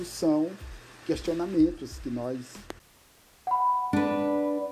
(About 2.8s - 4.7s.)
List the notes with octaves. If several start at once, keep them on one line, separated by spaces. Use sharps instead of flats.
F#5 B5
D4 B4